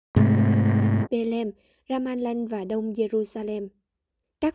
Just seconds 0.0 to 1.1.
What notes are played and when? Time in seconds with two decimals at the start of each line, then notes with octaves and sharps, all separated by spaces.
0.16 G#2 C3 A3